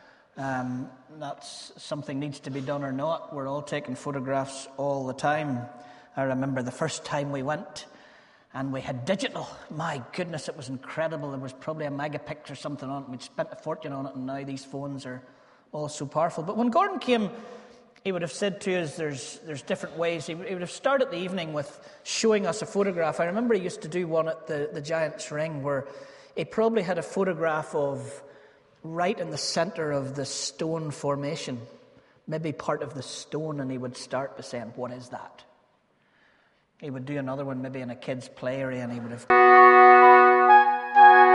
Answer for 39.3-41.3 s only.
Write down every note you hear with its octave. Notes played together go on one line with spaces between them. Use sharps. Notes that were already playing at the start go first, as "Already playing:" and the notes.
Already playing: B3 F#4
C#6
B5
G#5
B3 F#4 G#5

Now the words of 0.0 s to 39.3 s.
um, that's something needs to be done or not. We're all taking photographs all the time. I remember the first time we went and we had digital. My goodness, it was incredible. There was probably a megapixel or something on it. We'd spent a fortune on it, and now these phones are all so powerful. But when Gordon came, he would have said to us, there's, there's different ways. He, would have started the evening with showing us a photograph. I remember he used to do one at the, the Giant's Ring where he probably had a photograph of right in the center of the stone formation, maybe part of the stone, and he would start by saying, What is that? He would do another one maybe in a kid's play area, and he would have